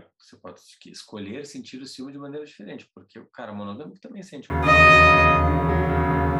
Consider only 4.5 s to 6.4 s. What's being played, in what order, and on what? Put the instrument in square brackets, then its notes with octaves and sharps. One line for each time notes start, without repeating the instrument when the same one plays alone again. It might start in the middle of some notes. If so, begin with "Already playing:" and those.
Already playing: [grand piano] D#2 C#3 F#3
[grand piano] E1 [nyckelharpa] D#5
[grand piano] F#3
C#3
D#2
E1
F#3
C#3
D#2